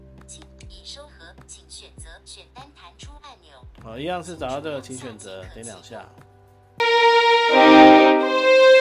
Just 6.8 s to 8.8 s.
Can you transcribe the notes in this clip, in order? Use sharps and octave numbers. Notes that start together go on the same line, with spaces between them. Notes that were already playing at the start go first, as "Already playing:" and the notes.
Already playing: A#4
C4 D#4 G4
C5